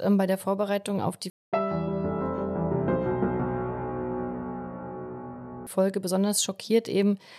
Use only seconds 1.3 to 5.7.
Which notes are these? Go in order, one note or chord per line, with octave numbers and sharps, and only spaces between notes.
G3 E5
E2
G3
F1
C4
G3
E2
C3
B1 C5
B2
B1
B2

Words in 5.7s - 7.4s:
Folge besonders schockiert eben,